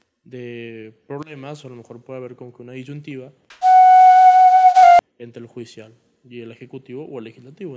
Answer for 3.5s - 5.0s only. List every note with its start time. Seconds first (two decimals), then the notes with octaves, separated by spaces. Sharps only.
3.63 F#5
4.75 F#5
4.83 F5